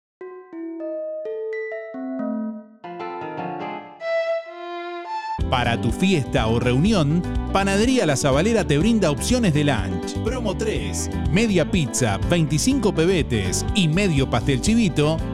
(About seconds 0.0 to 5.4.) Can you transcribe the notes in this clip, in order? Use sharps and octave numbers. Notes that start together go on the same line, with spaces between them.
F#4
E4
D#5
A4
B6
E5
C4
A3
F3 B4
C4 F4 A4 B4
D#3
D3 F3 C#4
G#3 C4 D4 G#4
E5
F4
A5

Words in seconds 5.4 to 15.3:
Para tu fiesta o reunión, Panadería La Zabalera te brinda opciones de lunch. Promo 3, media pizza, 25 pebetes y medio pastel chivito,